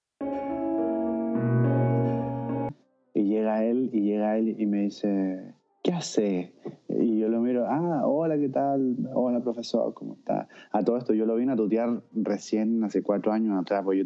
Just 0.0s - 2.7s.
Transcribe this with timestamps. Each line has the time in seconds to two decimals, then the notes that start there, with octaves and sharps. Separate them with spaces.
0.21 C#4
0.49 E4
0.78 A#3
1.06 A#3
1.35 B2
1.64 C#4
1.92 A#3
2.21 A#3
2.49 C#4